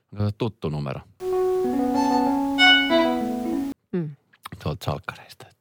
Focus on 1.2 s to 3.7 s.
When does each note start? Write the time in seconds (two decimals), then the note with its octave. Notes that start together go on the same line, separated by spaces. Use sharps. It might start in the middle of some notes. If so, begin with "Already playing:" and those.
Already playing: F#4
1.32 F#4
1.64 B3
1.73 C#4
1.79 B3
1.95 C#4 A5
2.11 B3
2.26 C#4
2.59 F#5
2.90 B3 E4
3.05 B3
3.21 A3
3.46 E4
3.53 C#4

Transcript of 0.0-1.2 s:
Tuttu numero